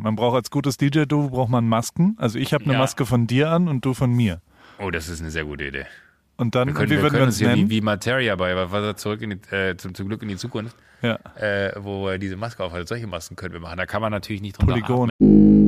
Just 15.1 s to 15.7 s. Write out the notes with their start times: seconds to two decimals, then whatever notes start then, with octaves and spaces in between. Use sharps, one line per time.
15.21 G#1